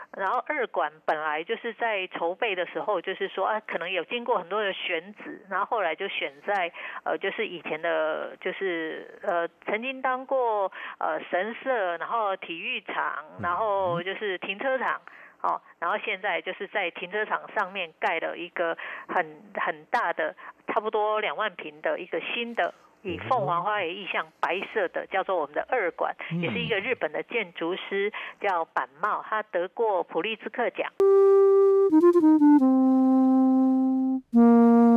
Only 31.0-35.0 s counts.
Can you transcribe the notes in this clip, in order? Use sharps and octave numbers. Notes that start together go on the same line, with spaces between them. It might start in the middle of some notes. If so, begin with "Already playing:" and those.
Already playing: G4
D#4
F4
F4
D#4
D4
C4
A#3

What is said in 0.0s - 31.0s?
然后二馆本来就是在筹备的时候，就是说啊，可能有经过很多的选址，然后后来就选在呃，就是以前的，就是呃，曾经当过呃神社，然后体育场，然后就是停车场，哦，然后现在就是在停车场上面盖了一个很很大的，差不多两万平的一个新的。以凤凰花为意象，白色的叫做我们的二馆，也是一个日本的建筑师叫板茂，他得过普利兹克奖。